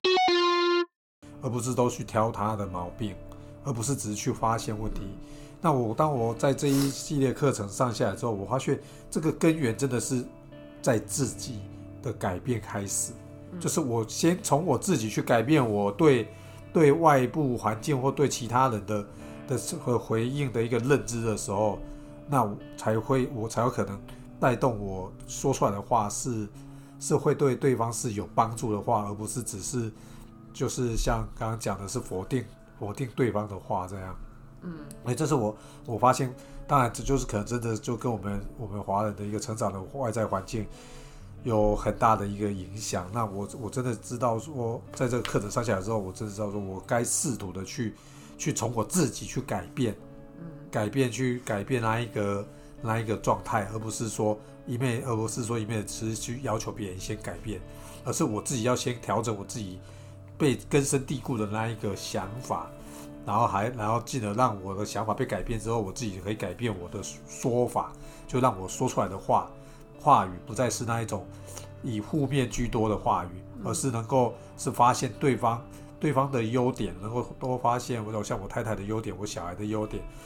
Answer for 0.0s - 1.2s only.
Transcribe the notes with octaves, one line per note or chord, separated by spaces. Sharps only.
F#4
F#5
F4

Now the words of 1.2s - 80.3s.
而不是都去挑他的毛病，而不是只是去发现问题。那我当我在这一系列课程上下来之后，我发现这个根源真的是在自己的改变开始，就是我先从我自己去改变我对对外部环境或对其他人的的和回应的一个认知的时候，那才会我才有可能带动我说出来的话是是会对对方是有帮助的话，而不是只是就是像刚刚讲的是否定否定对方的话这样。嗯，哎，这是我我发现，当然这就是可能真的就跟我们我们华人的一个成长的外在环境有很大的一个影响。那我我真的知道说，在这个课程上下来之后，我真的知道说我该试图的去去从我自己去改变，嗯，改变去改变那一个那一个状态，而不是说一面而不是说一面只是去要求别人先改变，而是我自己要先调整我自己被根深蒂固的那一个想法。然后还，然后进而让我的想法被改变之后，我自己可以改变我的说法，就让我说出来的话，话语不再是那一种以负面居多的话语，而是能够是发现对方对方的优点，能够多发现我像我太太的优点，我小孩的优点，